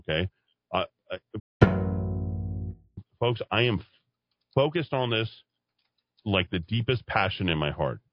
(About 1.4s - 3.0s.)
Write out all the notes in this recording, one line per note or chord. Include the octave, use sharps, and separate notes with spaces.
A1 F#2 F#3